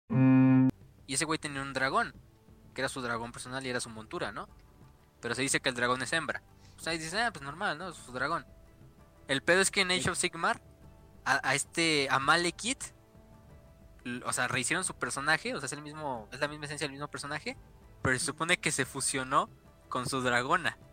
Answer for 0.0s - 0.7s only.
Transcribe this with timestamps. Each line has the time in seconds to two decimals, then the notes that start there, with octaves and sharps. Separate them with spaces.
0.12 C3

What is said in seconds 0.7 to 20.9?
Y ese güey tenía un dragón, que era su dragón personal y era su montura, ¿no? Pero se dice que el dragón es hembra. Pues ahí dice, ah, pues normal, ¿no? Es su dragón. El pedo es que en Age of Sigmar, a, a este, a Malekith, o sea, rehicieron su personaje, o sea, es el mismo, es la misma esencia del mismo personaje, pero se supone que se fusionó con su dragona.